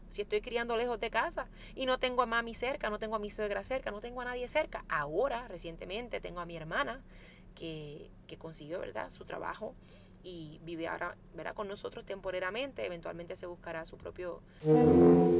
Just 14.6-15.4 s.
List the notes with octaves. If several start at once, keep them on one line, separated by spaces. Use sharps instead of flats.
D#3
B3
F2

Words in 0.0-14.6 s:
Si estoy criando lejos de casa y no tengo a mami cerca, no tengo a mi suegra cerca, no tengo a nadie cerca. Ahora, recientemente, tengo a mi hermana que, que consiguió, ¿verdad?, su trabajo y vive ahora ¿verdad? con nosotros temporariamente, eventualmente se buscará su, propio,